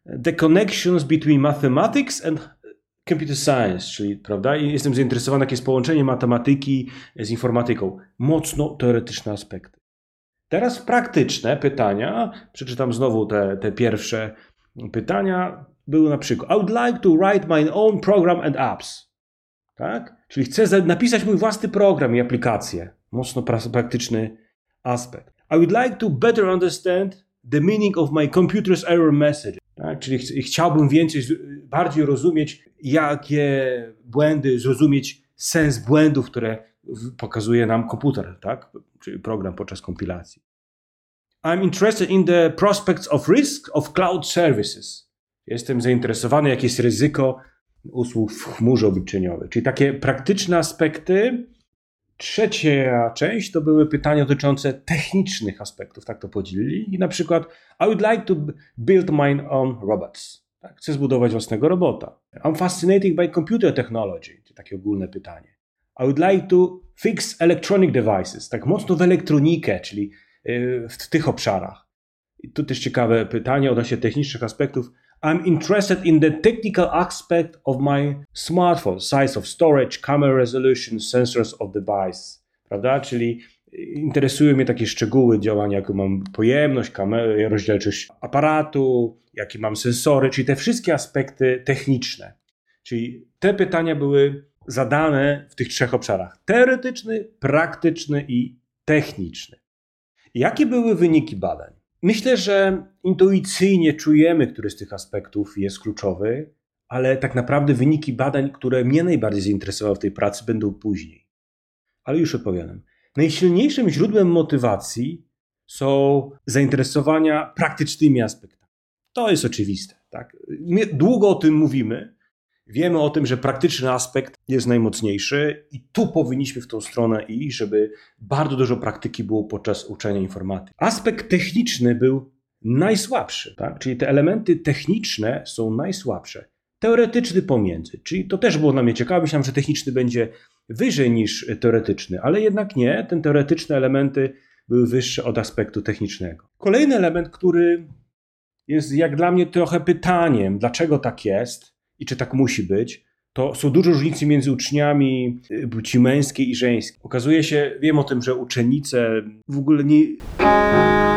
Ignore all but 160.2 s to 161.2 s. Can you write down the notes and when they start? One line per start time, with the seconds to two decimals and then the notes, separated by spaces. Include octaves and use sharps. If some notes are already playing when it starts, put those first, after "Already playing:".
160.39 F#3 G#3 C#4 G#4
160.71 G#2 D#3 F#3 D#4